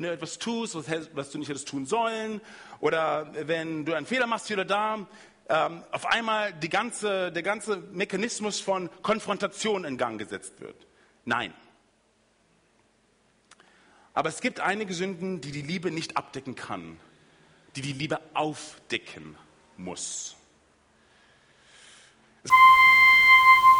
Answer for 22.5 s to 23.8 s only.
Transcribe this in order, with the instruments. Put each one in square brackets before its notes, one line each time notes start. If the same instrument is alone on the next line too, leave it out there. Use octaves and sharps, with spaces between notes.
[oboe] C6